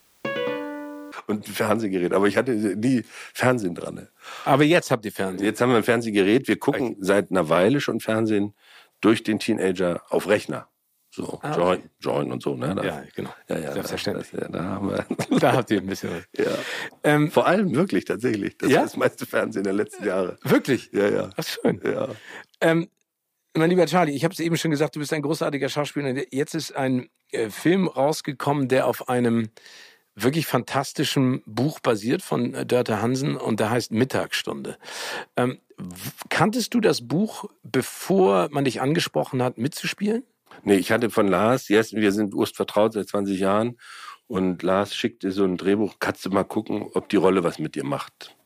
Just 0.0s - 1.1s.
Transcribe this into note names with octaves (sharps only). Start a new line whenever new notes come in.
C#5
B4
D4